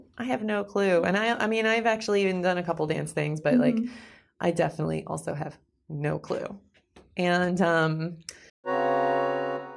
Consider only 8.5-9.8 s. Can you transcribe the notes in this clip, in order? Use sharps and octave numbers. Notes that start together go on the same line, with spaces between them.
C#3 C4 F#4 B4 C#5 A#5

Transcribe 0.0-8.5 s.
I have no clue. And I I mean I've actually even done a couple dance things, but like I definitely also have no clue. And um